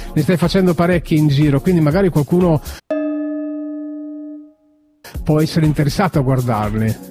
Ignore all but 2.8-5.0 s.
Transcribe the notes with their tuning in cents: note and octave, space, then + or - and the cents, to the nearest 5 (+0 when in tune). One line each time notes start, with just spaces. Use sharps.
D4 +25 D#5 +0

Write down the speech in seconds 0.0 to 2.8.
ne stai facendo parecchie in giro, quindi magari qualcuno